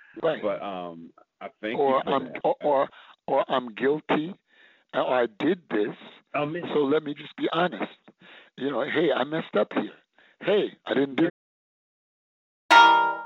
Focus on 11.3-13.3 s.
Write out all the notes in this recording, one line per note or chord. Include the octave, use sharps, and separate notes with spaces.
E3 G3 G#3 A#4